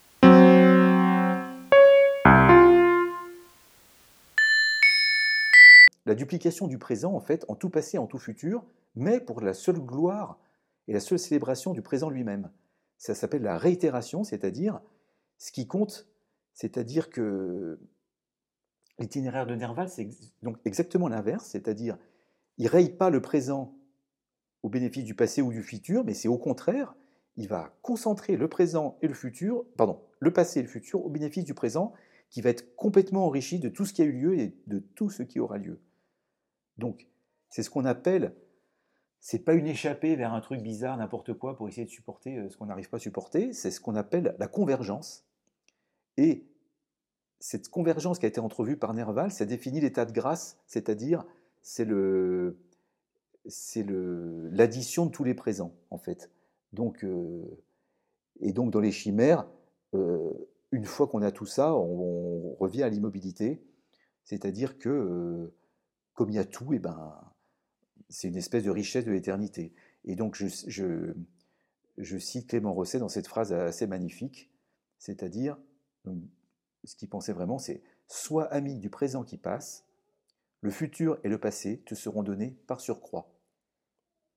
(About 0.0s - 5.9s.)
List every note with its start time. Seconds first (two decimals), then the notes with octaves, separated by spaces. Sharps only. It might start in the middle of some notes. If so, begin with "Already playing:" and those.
0.23 F#3 C4
1.72 C#5
2.25 C2
2.49 F4
4.38 A6
4.83 C#7
5.53 B6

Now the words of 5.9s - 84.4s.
la duplication du présent, en fait, en tout passé, en tout futur, mais pour la seule gloire et la seule célébration du présent lui-même ça s'appelle la réitération, c'est-à-dire ce qui compte, c'est-à-dire que l'itinéraire de Nerval, c'est donc exactement l'inverse, c'est-à-dire il raye pas le présent au bénéfice du passé ou du futur, mais c'est au contraire, il va concentrer le présent et le futur, pardon, le passé et le futur au bénéfice du présent, qui va être complètement enrichi de tout ce qui a eu lieu et de tout ce qui aura lieu. Donc, c'est ce qu'on appelle c'est pas une échappée vers un truc bizarre, n'importe quoi, pour essayer de supporter euh, ce qu'on n'arrive pas à supporter, c'est ce qu'on appelle la convergence. Et cette convergence qui a été entrevue par Nerval, ça définit l'état de grâce, c'est-à-dire c'est le c'est l'addition de tous les présents en fait. Donc euh, et donc dans les chimères, euh, une fois qu'on a tout ça, on, revient à l'immobilité, c'est-à-dire que comme il y a tout, et ben, c'est une espèce de richesse de l'éternité. Et donc, je, je, je, cite Clément Rosset dans cette phrase assez magnifique, c'est-à-dire, ce qu'il pensait vraiment, c'est Sois ami du présent qui passe, le futur et le passé te seront donnés par surcroît.